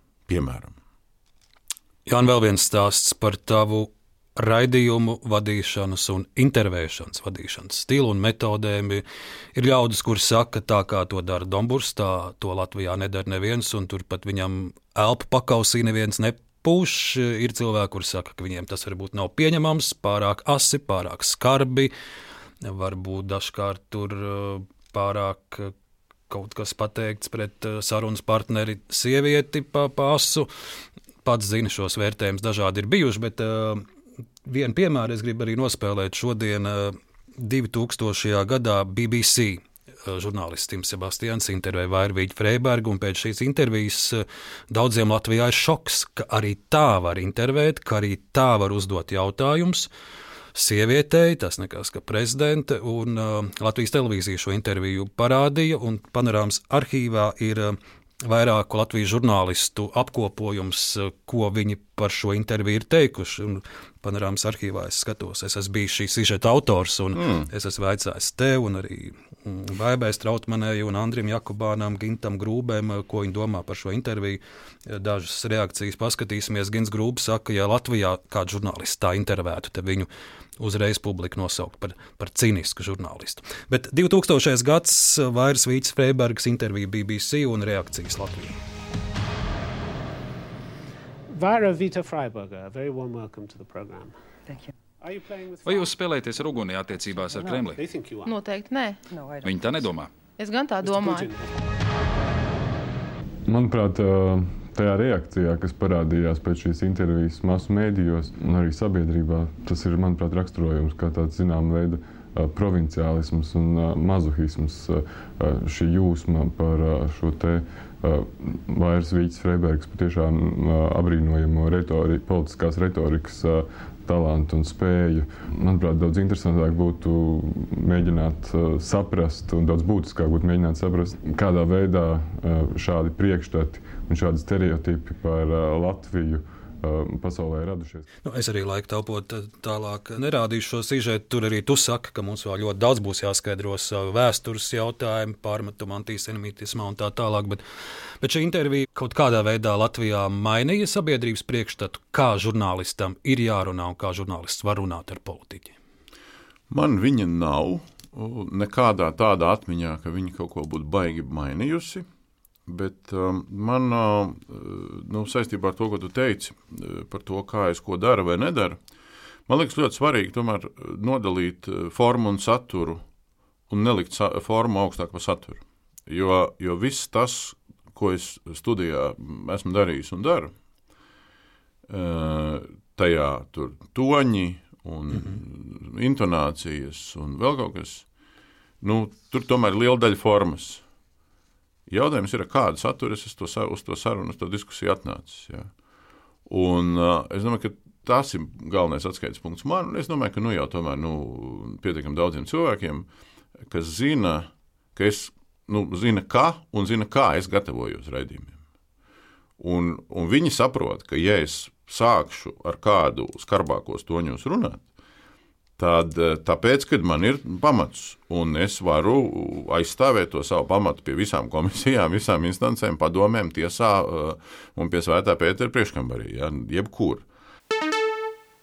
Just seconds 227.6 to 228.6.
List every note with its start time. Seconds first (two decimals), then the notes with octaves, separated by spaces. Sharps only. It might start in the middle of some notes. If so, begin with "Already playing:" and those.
227.71 A4
227.81 D#4
227.92 A4